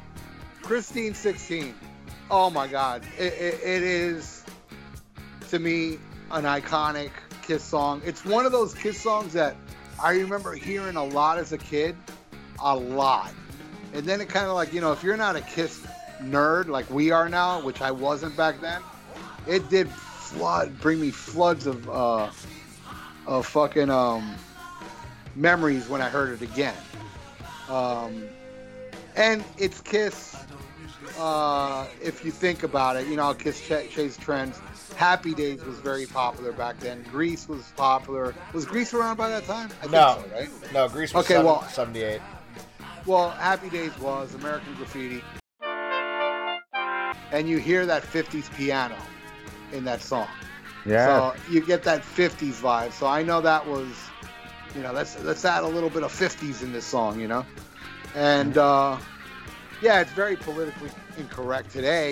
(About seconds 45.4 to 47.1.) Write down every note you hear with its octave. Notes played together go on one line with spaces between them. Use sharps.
A3 D4 F4 D5
C5
D5
F5
G3 C4 F4 G5